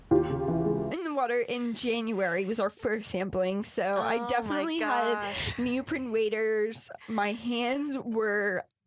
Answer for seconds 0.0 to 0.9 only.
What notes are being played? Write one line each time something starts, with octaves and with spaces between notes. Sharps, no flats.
D#2 F4 G4
C#3
E3
G#3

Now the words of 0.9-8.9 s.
in the water in January was our first sampling. So Oh I definitely had neoprene waders. My hands were